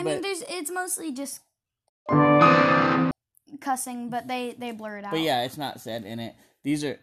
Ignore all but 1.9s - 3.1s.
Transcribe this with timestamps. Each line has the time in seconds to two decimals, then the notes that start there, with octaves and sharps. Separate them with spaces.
2.09 D3 B3 D5 C6
2.41 E3 C4 C6 D#6